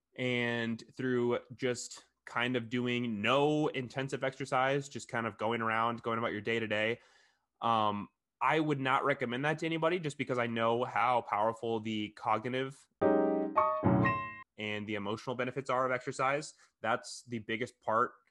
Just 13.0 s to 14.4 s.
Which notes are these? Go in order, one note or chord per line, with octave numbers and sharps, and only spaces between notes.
F#3 G#3 C#4 D#4 G4
D#5 A5 C#6 D#6
B1 F#2 A2 D3
C6 A#6 E7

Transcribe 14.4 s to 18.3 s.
and the emotional benefits are of exercise. That's the biggest part